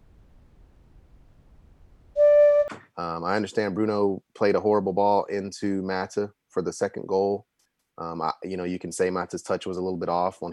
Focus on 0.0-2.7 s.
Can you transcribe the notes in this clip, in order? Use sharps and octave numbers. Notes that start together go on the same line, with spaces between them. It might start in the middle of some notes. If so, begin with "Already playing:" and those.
D5